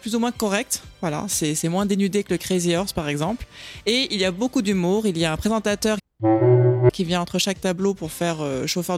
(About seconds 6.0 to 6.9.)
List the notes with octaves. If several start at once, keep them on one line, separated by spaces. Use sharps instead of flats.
A2
B2
B2
B2